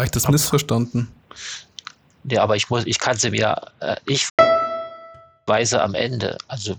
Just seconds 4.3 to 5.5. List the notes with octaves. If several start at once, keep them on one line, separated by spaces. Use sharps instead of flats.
E5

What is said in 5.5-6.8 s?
weise am Ende, also